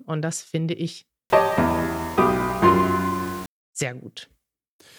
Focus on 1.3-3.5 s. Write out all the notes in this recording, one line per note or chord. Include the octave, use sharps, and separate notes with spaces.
G4 C#5 D#5 A5
E2
B1 G4 D#6
F#2 F4 C6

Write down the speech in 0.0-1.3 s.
Und das finde ich